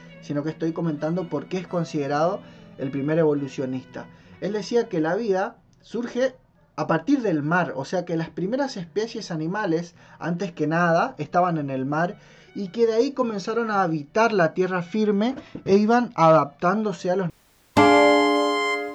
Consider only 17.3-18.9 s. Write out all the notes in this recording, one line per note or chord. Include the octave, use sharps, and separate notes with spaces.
D4 G#4 F5 C6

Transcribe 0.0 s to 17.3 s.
sino que estoy comentando por qué es considerado el primer evolucionista él decía que la vida surge a partir del mar, o sea que las primeras especies animales, antes que nada, estaban en el mar y que de ahí comenzaron a habitar la tierra firme e iban adaptándose a los